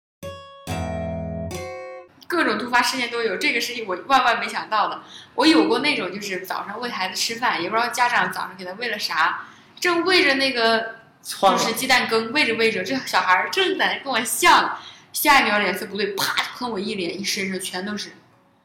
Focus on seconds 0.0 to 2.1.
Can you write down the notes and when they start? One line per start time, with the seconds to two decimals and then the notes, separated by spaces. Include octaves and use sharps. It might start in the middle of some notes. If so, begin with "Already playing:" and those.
0.23 C#5
0.67 E2 G#2 A#4 E5
1.51 F#4 C5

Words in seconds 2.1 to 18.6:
各种突发事件都有，这个是我万万没想到的。我有过那种，就是早上喂孩子吃饭，也不知道家长早上给他喂了啥，正喂着那个就是鸡蛋羹，喂着喂着，这小孩儿正在那跟我笑，下一秒脸色不对，啪就喷我一脸，一身上全都是。